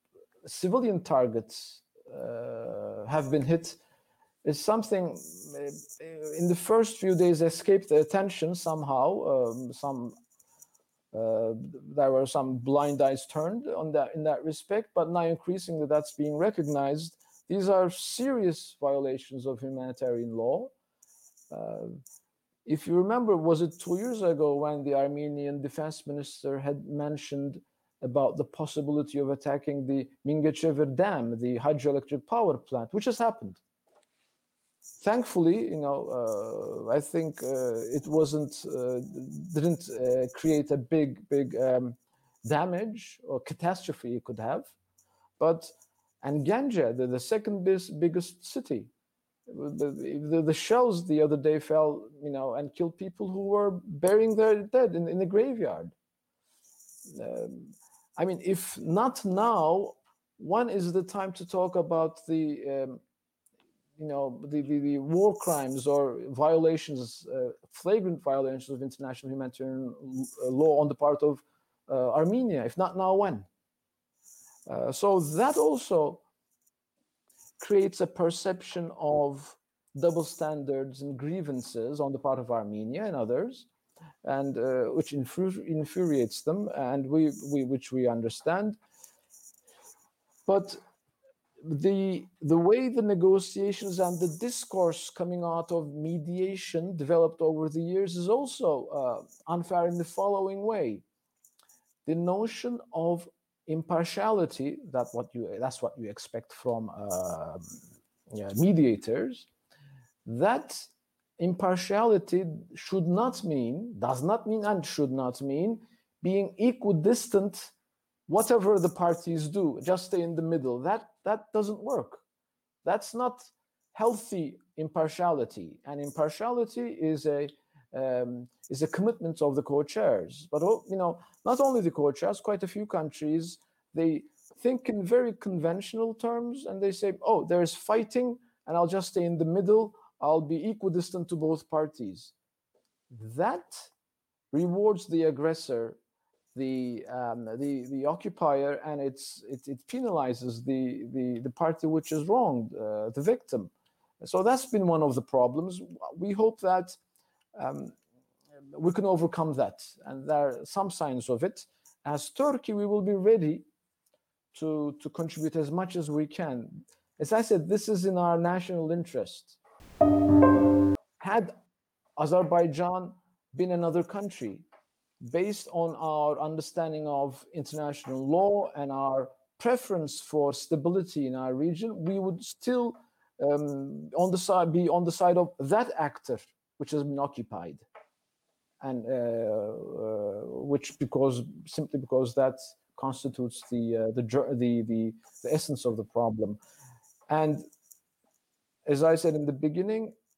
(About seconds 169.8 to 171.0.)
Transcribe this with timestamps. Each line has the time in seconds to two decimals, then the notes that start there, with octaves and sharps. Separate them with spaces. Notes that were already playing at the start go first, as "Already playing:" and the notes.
170.01 G2 D#5
170.28 G2
170.42 C5
170.56 G2